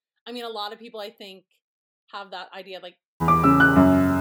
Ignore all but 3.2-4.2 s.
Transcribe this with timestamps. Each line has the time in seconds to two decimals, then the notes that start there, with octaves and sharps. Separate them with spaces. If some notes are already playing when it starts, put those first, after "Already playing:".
Already playing: E2 B5
3.28 D6
3.44 C#3 E6
3.60 F#6
3.76 F#2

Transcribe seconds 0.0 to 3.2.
I mean, a lot of people I think have that idea, like